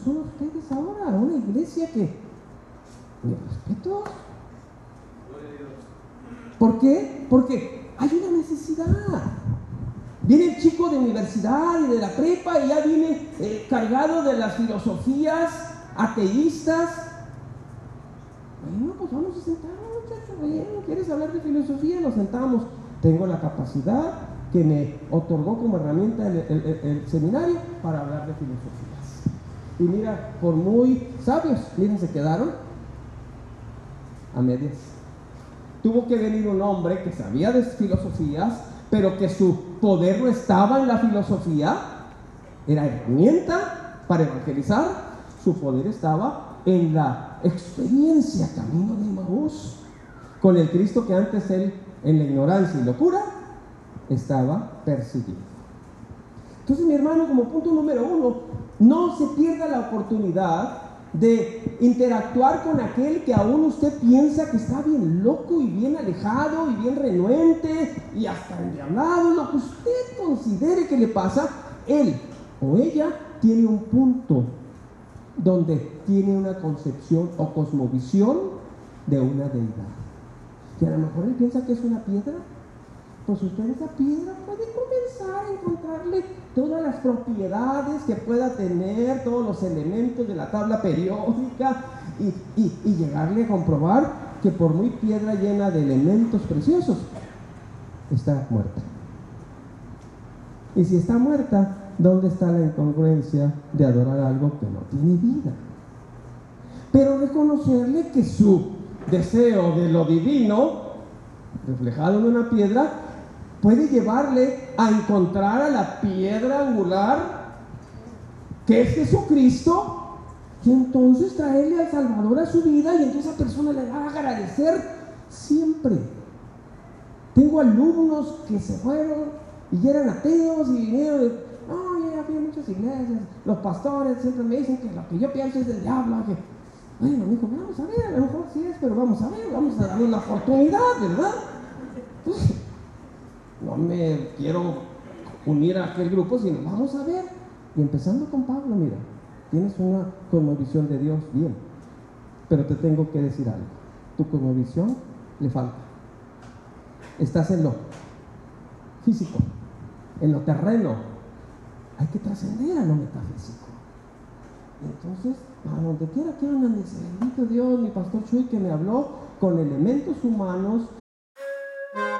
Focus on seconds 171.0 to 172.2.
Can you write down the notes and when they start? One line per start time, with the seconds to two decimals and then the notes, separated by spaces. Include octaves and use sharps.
171.38 C#5
171.95 G#3 C5